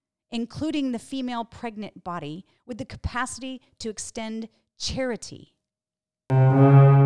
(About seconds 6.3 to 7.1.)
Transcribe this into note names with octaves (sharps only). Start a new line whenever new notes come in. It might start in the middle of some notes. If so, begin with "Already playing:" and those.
Already playing: C3
C#3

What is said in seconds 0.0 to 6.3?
including the female pregnant body, with the capacity to extend charity.